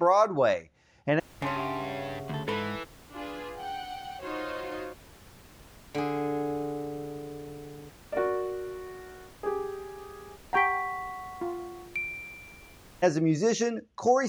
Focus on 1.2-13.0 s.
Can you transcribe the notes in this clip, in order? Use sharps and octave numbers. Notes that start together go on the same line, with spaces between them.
G2 C#3 C#4 G#5 A5 C6
G4 E5 F#5
D2 A4
G#2 E3 A4 B4
D4 F4 G#4 B4
F#5 G5
D#4 F4 F#4 C5 C#5
D3 G#4
F#4 A#4 D5
G4 G#4
G4 F#5 G5 A#5 C#6 B6
F4
D7